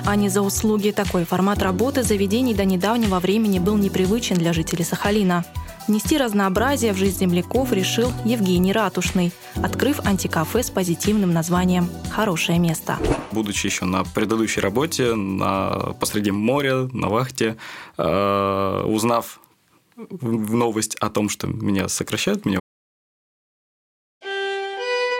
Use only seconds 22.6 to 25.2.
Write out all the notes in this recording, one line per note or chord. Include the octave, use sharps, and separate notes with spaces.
G4 G5
B4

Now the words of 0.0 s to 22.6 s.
а не за услуги. Такой формат работы заведений до недавнего времени был непривычен для жителей Сахалина. Внести разнообразие в жизнь земляков решил Евгений Ратушный, открыв антикафе с позитивным названием «Хорошее место». Будучи еще на предыдущей работе, на, посреди моря, на вахте, э, узнав в новость о том, что меня сокращают, меня